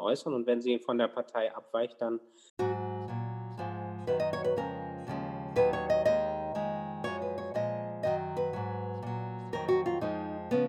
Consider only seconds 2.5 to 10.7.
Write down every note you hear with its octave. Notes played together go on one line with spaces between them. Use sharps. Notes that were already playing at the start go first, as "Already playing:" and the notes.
G#2 F#3 F#4
A#2 F#3
G#2 F3 G#3
F#2 D#3 F#3 B4
D#5
C#5
B4
F2 C#3 F3 G#3 A#4
D#2 C#3 F3 G#3
D#2 D#3 F#3 B4
C#5
D#5
D#2 D#3 G#3 D#5
F2 D#3 G#3
F#2 F3 G#3 C#5
B4
C#5
A#2 F3 G#3 D#5
F#2 D#3 F#3 D#5
B4
G#2 F#3
A#2 F#3
F2 D#3 F#3 A#4
F#4
F4
F2 F3 G#3 D#4
C#3 F3 G#3 B3